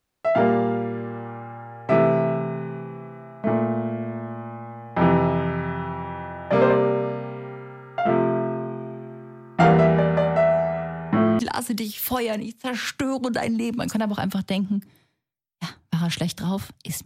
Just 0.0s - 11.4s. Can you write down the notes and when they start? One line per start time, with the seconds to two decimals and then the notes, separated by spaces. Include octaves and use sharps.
0.25 E5
0.35 A#2 G3 A#3 F5
1.89 C3 E3 A3 E5
3.44 A#2 A3
4.97 F2 C3 E3
6.51 C3 G3 A#3 D5
6.61 C5
6.70 D5
7.98 F5
8.05 C3 F3 A3 E5
9.59 E2 E3 G3 A#3 F5
9.79 E5
9.98 D5
10.17 D5
10.36 E5
11.13 A2 F3 A3